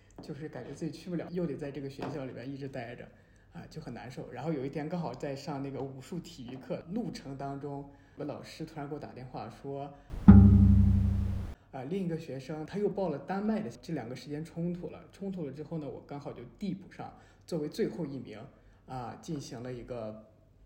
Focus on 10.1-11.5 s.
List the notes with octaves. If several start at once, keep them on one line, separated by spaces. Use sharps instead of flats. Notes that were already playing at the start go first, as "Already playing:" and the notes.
C#2 G2 G3 G#3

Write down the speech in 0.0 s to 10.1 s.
就是感觉自己去不了，又得在这个学校里边一直待着，啊，就很难受。然后有一天刚好在上那个武术体育课路程当中，我老师突然给我打电话说，